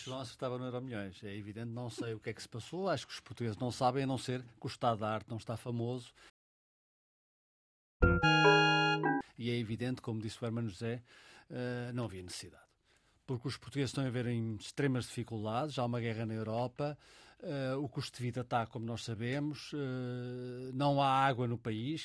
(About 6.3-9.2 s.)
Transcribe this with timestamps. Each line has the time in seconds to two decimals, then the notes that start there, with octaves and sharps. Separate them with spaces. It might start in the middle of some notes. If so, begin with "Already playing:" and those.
8.02 G#1 F2 F3 B4
8.23 D#3 G#5 F6
8.44 G#4 D5 B5
9.03 C#4 D4 F4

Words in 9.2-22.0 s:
E é evidente, como disse o Hermano José, eh, não havia necessidade. Porque os portugueses estão a ver em extremas dificuldades, há uma guerra na Europa, uh, o custo de vida está, como nós sabemos, uh, não há água no país,